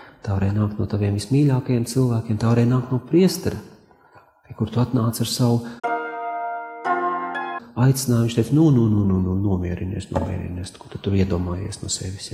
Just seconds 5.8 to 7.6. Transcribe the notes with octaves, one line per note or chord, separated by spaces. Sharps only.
A#3 D#4 F5
F3 C4 F4
G#5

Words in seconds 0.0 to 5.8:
tā varēja nākt no taviem vismīļākajiem cilvēkiem, tā varēja nākt no priestera, pie kur tu atnāc ar savu